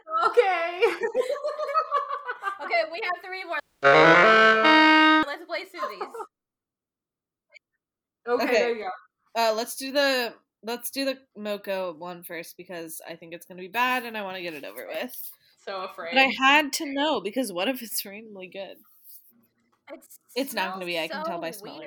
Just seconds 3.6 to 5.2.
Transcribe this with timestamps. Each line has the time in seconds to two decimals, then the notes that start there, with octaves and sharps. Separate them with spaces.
3.84 C#3
3.94 D#3
4.04 E3
4.14 F3
4.24 A3
4.64 D#4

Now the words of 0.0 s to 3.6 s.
not. Okay. Okay, we have three more.